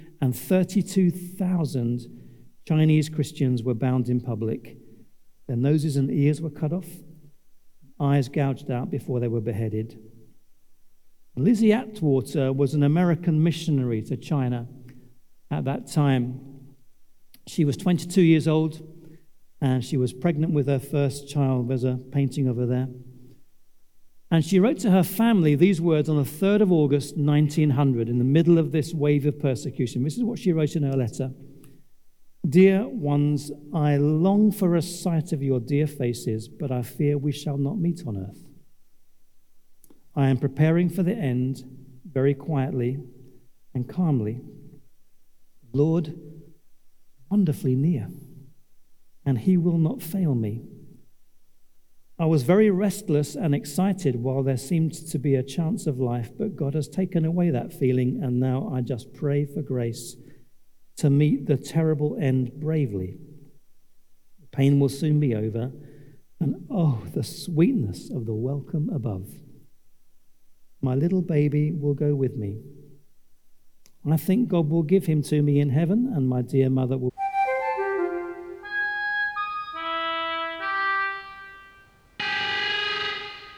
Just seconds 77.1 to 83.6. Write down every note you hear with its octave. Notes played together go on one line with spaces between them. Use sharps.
G5
G5
C5
A5
G4
F4
G#5
D#6
E4
G4
G4 G#4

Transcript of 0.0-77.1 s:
and 32,000 Chinese Christians were bound in public. Their noses and ears were cut off, eyes gouged out before they were beheaded. Lizzie Atwater was an American missionary to China at that time. She was 22 years old and she was pregnant with her first child. There's a painting of her there. And she wrote to her family these words on the 3rd of August, 1900, in the middle of this wave of persecution. This is what she wrote in her letter Dear ones, I long for a sight of your dear faces, but I fear we shall not meet on earth. I am preparing for the end very quietly and calmly. Lord, wonderfully near, and He will not fail me. I was very restless and excited while there seemed to be a chance of life, but God has taken away that feeling, and now I just pray for grace to meet the terrible end bravely. The pain will soon be over, and oh, the sweetness of the welcome above. My little baby will go with me. I think God will give him to me in heaven, and my dear mother will